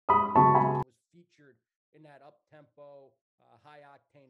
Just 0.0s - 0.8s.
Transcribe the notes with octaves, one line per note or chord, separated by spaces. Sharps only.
B5 D#6
C#3 F#3 B3 A5 C#6
G#5 B5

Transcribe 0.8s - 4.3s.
was featured in that up tempo, uh, high octane